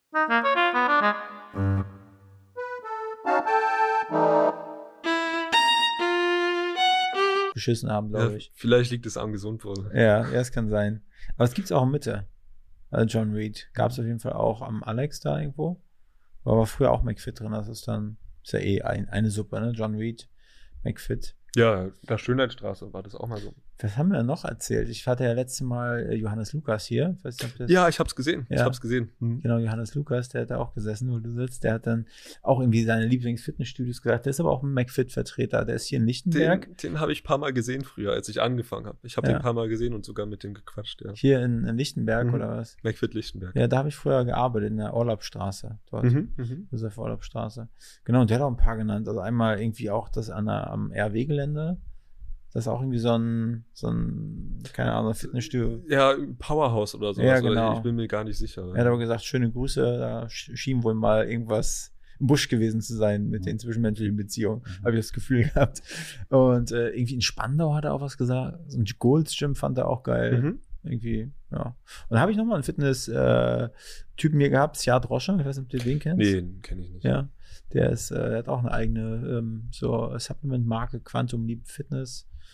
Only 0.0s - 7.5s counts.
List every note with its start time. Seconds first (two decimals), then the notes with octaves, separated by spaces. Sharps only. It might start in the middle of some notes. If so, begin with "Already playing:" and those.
0.14 D#4
0.29 A#3
0.44 C#5
0.55 F4
0.74 B3
0.88 D4
1.01 G#3
1.54 G2
2.57 B4
2.84 A4
3.26 C#4 D#4 F#4 F5 A5
3.46 A4 G5 A5
4.11 E3 G3 A3 D#4
5.05 E4
5.52 A#5
5.99 F4
6.78 F#5
7.15 G4